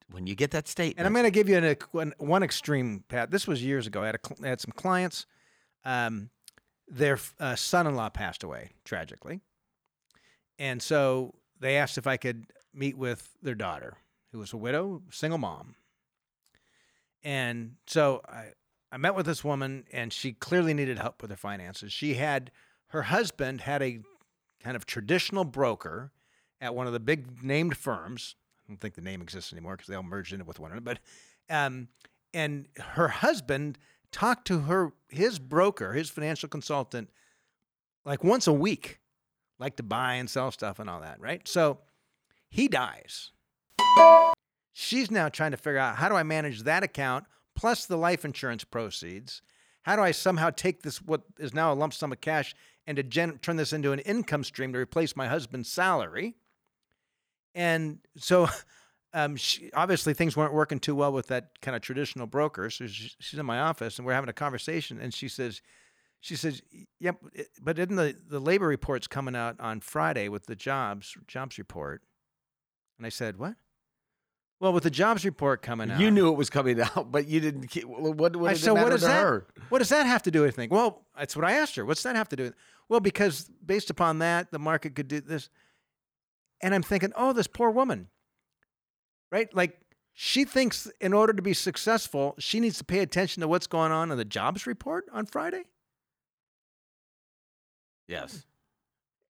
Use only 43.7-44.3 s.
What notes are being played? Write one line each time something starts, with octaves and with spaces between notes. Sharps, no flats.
B5
E4 D5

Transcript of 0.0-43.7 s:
when you get that statement. And I'm going to give you an, one extreme, Pat. This was years ago. I had, a, I had some clients. Um, their uh, son-in-law passed away tragically, and so they asked if I could meet with their daughter, who was a widow, single mom. And so I, I met with this woman, and she clearly needed help with her finances. She had her husband had a kind of traditional broker at one of the big named firms. I don't think the name exists anymore because they all merged into with one another. But um, and her husband talked to her his broker, his financial consultant, like once a week, like to buy and sell stuff and all that, right? So he dies.